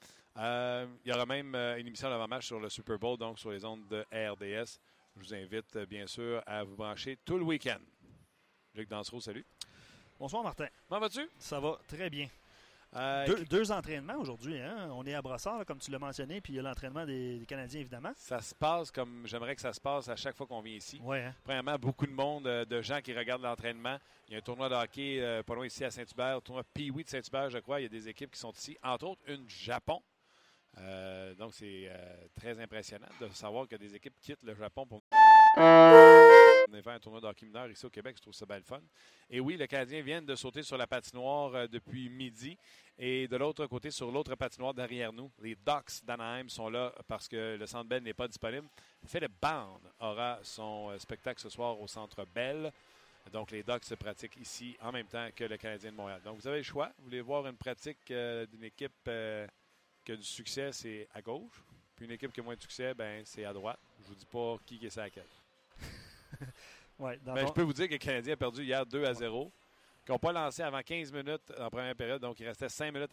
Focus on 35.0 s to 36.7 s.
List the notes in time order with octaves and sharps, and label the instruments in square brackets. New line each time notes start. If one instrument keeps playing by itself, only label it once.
[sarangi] A5
E3
[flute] A#4
[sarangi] C5